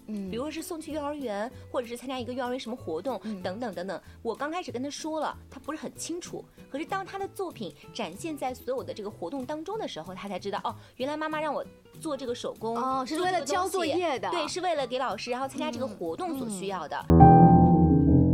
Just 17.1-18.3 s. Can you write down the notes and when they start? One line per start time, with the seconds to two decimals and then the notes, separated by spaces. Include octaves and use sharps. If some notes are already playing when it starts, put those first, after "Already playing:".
Already playing: E2
17.20 E1 G5
17.38 F3
17.55 E2
17.73 D#2
17.90 C#3
18.07 F1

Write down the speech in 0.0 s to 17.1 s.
嗯比如说是送去幼儿园，或者是参加一个幼儿园什么活动，嗯等等等等。我刚开始跟他说了，他不是很清楚。可是当他的作品展现在所有的这个活动当中的时候，他才知道哦，原来妈妈让我做这个手工哦是为了交作业的对，是为了给老师然后参加这个活动所需要的。